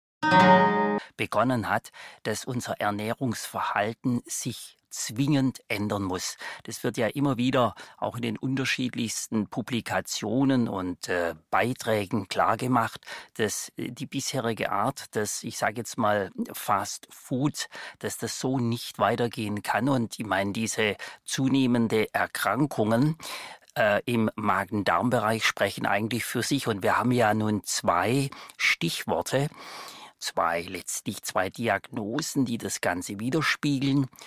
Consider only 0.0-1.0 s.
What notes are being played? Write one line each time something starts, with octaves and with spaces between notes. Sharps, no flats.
D#4
F#3
G#3